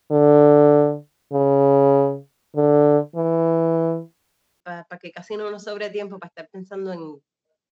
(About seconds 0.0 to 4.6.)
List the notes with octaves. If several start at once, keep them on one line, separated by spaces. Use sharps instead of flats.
D3
C#3
D3
E3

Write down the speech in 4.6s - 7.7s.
para, para que casi no nos sobre tiempo para estar pensando en,